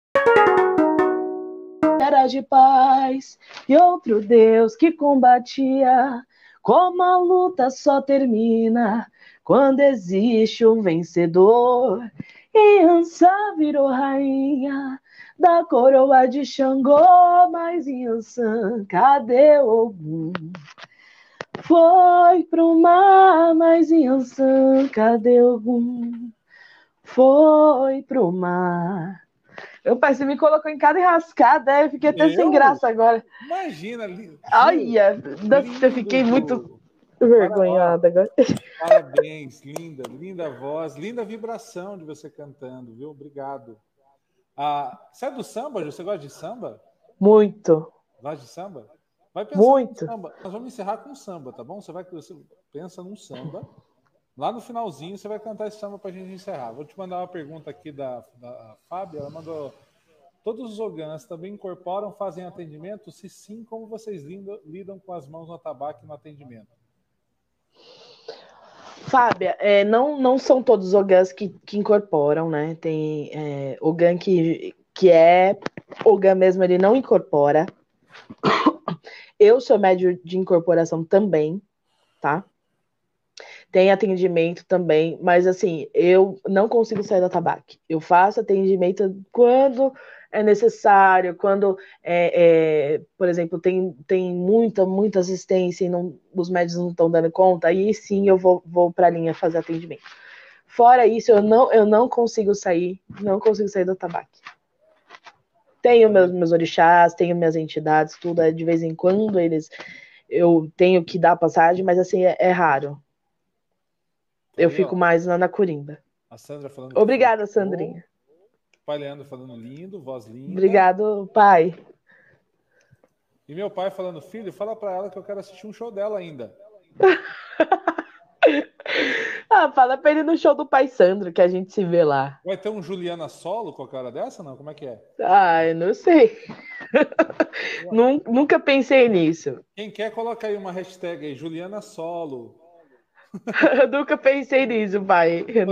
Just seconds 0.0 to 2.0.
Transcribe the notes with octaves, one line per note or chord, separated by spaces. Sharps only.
C#5
A#4
G#4
F#4
F#4
D#4
F#4
D#4